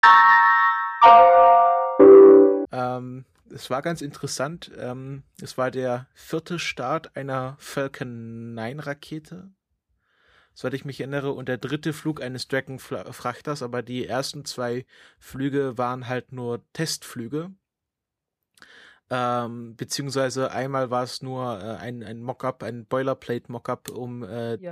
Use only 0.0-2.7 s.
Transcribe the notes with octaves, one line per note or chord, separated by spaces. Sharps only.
A#5 C#6 E6 G6 A6 A#6
C5 F5 F#5 A#5 D6
D4 E4 G4 B4 C#5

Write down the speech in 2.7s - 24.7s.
Ähm, es war ganz interessant. Ähm, es war der vierte Start einer Falcon 9 Rakete. Soweit ich mich erinnere, und der dritte Flug eines Dragon-Frachters, aber die ersten zwei Flüge waren halt nur Testflüge. Ähm, beziehungsweise einmal war es nur äh, ein, ein Mockup, ein Boilerplate-Mockup, um äh, Ja,